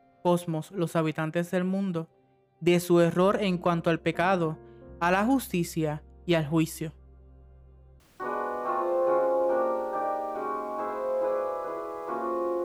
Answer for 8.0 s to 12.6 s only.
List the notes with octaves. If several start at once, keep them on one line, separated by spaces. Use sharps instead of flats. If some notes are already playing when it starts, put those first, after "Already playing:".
G#3 B3 D4 F#4
A3 C4 F4
F3 G#3 C#4 F#4
A#3 D4 G4 A#4
D#4 G4 A#4 D5
G#3 C#4 F#4
E4 G#4 C5 E5
E4 G#4 B4 D5
E4 G#4 B4
F3 A#3 C#4 F#4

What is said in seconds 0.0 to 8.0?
cosmos los habitantes del mundo, de su error en cuanto al pecado, a la justicia y al juicio.